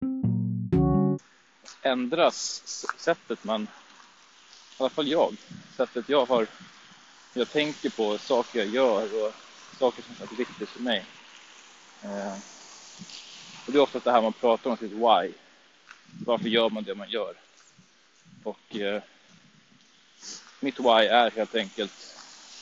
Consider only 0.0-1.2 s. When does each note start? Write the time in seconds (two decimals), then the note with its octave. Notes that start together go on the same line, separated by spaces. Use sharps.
0.02 C4
0.23 A#2 F#3 A#3
0.73 C2 D3 F3 C#4 F#4
0.94 G3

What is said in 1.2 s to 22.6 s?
ändras sättet man, i alla fall jag, sättet jag har, jag tänker på, saker jag gör och saker som är viktigt för mig. Eh, och det är ofta det här man pratar om sitt why. Varför gör man det man gör? Och eh, mitt why är helt enkelt